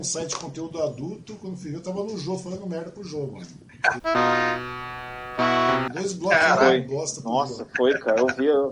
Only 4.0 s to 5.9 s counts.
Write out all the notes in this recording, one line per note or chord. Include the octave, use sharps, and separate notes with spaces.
E4
B2 D#4 F4
B2 E4 F#4
C3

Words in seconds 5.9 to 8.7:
dois blocos de bosta pro Nossa, jogo. foi, cara. Eu vi.